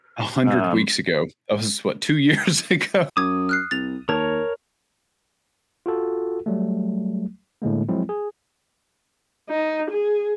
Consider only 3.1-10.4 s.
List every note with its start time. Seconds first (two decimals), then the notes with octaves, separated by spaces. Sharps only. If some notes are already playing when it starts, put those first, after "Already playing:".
3.17 F#2 D6 D#6 G#6
3.49 F6 F#6 C7
3.71 C2 A6 F7
4.09 D#2 A#4 C#5 A5
5.86 F4 F#4 A4
6.46 F#3 G3 A3
7.62 A2 D3 G#3 A#3
7.89 F3 F#3 G#3 C4 E4
8.09 G#4
9.49 D#4
9.90 G#4